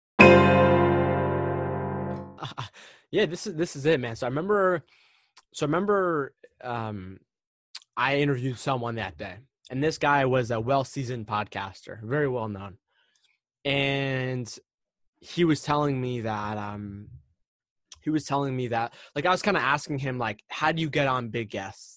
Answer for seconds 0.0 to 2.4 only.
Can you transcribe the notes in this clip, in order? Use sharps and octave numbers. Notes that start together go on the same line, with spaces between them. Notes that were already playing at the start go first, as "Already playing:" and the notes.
F#1 G3 F4 C5 D#7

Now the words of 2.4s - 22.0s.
yeah, this is this is it, man. So I remember, so I remember, um, I interviewed someone that day, and this guy was a well-seasoned podcaster, very well known, and he was telling me that, um, he was telling me that, like, I was kind of asking him, like, how do you get on big guests?